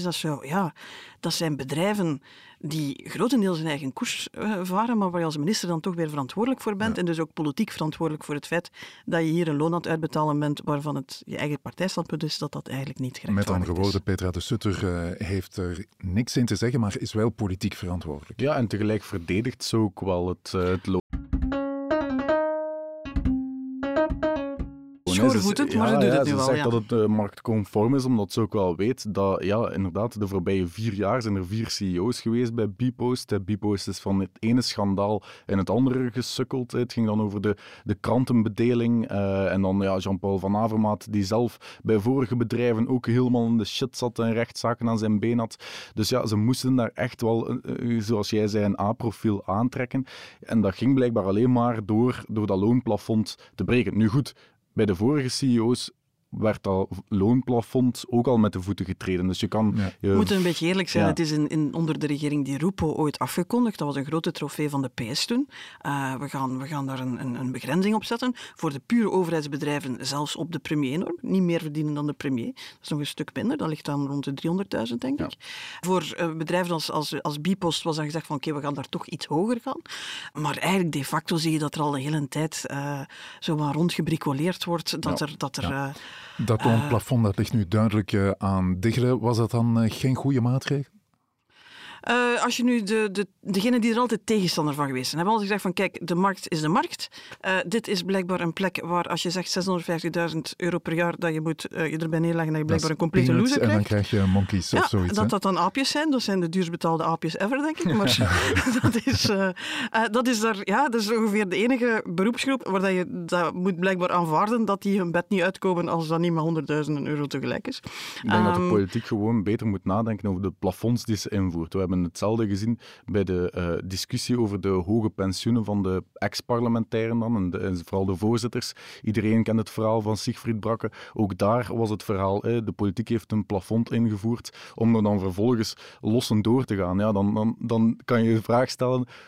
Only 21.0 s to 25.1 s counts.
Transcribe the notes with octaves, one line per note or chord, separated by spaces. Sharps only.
C#4
C#4
C4
C#4
D#4
C#4
C4
C#4
D#4
C#4
C#4
C4
C#4
D#4
C#4
D#4
C#4
C#4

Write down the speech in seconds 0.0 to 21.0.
Dat, zou, ja, dat zijn bedrijven die grotendeels hun eigen koers uh, varen, maar waar je als minister dan toch weer verantwoordelijk voor bent ja. en dus ook politiek verantwoordelijk voor het feit dat je hier een loon aan het uitbetalen bent waarvan het je eigen partijstandpunt is, dat dat eigenlijk niet gerechtvaardigd Met andere woorden, Petra de Sutter uh, heeft er niks in te zeggen, maar is wel politiek verantwoordelijk. Ja, en tegelijk verdedigt ze ook wel het, uh, het loon.